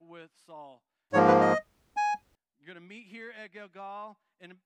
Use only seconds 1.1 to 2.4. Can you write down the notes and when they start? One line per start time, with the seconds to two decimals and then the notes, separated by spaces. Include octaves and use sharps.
1.13 G#2 F3 A#3 C#5
1.28 B4
1.41 D#5
1.97 G#5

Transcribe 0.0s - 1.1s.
with Saul.